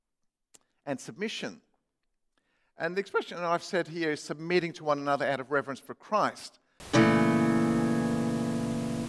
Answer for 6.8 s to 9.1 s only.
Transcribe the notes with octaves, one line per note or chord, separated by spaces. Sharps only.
A#2 C#3 E3 A3